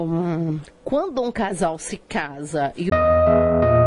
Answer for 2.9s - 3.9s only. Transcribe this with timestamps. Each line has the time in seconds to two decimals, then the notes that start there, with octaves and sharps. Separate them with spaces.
2.91 E2 D#5
3.27 E2 E5
3.62 A#2 D#5